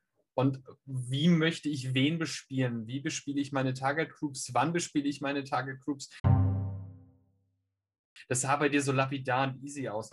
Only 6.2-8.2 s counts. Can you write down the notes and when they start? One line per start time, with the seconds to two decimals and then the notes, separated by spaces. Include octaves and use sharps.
6.24 E2 G2 C3